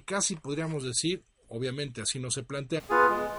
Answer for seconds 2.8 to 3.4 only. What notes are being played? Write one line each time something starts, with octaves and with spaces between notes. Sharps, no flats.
B3 F4 G#4
G#3